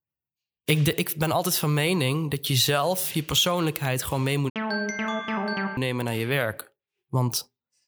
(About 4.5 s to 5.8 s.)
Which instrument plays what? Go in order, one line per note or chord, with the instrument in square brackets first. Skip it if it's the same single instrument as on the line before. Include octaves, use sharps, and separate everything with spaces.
[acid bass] A3
[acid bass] G#3 [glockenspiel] G6
[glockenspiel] C7
[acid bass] A3
[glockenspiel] D6
[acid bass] A3 [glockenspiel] A5
[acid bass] G3
[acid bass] G#3 [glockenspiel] G6
[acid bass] G3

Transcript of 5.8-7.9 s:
nemen naar je werk. Want